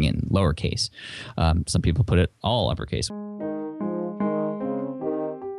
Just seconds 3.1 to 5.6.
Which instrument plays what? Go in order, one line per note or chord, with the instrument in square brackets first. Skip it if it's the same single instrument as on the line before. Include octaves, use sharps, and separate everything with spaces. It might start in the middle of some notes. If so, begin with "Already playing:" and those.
Already playing: [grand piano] G#3
[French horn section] D#3 [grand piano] D#4
[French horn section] F3 [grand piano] G#3
[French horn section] D#3 [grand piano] G#3
[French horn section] C#3 [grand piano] C4
[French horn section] D#3 [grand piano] G4
[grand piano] G4